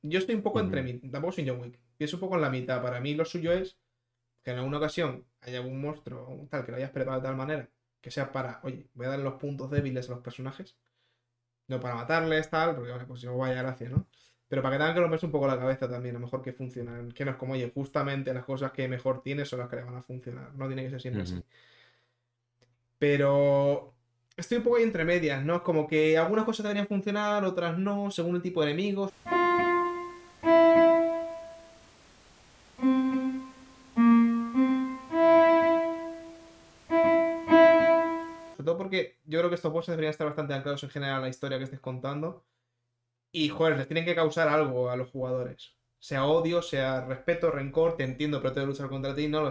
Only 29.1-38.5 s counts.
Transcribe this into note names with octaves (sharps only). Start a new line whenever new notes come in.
F4
E4
C4
A#3
C4
E4
E4
E4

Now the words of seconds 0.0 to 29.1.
Yo estoy un poco entre mí, tampoco soy John Wick. Pienso un poco en la mitad. Para mí lo suyo es que en alguna ocasión haya algún monstruo o tal que lo hayas preparado de tal manera que sea para, oye, voy a dar los puntos débiles a los personajes. No para matarles, tal, porque pues si no vaya gracia, ¿no? Pero para que tengan que romperse un poco la cabeza también, a lo mejor que funcionan. Que no es como, oye, justamente las cosas que mejor tienes son las que le van a funcionar. No tiene que ser siempre así. Pero estoy un poco ahí entre medias, ¿no? Como que algunas cosas deberían funcionar, otras no, según el tipo de enemigos.